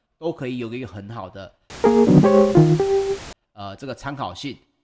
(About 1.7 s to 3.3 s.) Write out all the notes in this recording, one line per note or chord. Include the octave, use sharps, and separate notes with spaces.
A#3 G#4 A#4
D3 D#3 F#3 B3 D4
G#3 G4 C5 C#5
D#3 F4
G4